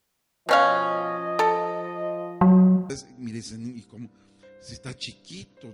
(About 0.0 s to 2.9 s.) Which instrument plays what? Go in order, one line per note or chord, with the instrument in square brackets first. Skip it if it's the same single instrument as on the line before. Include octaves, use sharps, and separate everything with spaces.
[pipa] B2 C#4 F5 [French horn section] F3 D#5
[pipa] A4
[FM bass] F#3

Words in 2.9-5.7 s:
ese. Mire, ese niño, y como, si está chiquito,